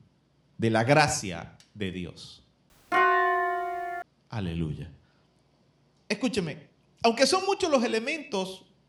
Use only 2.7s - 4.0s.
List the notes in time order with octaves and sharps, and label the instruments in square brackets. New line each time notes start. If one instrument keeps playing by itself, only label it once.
[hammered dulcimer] F4 F#4 F#5